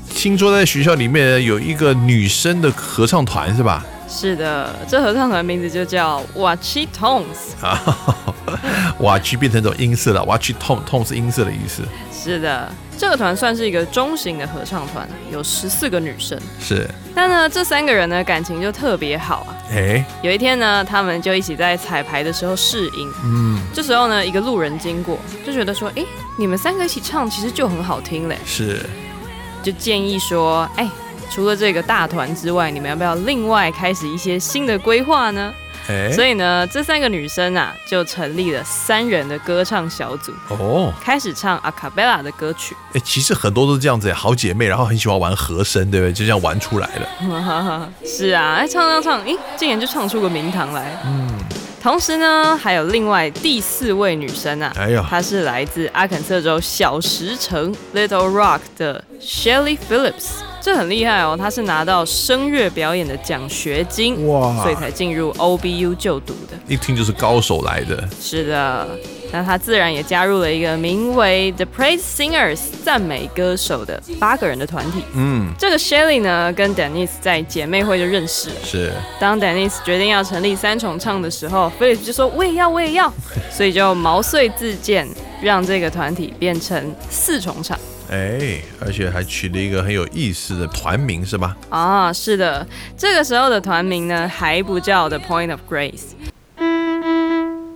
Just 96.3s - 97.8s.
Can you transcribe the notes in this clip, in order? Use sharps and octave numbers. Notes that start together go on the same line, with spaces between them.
E4
E4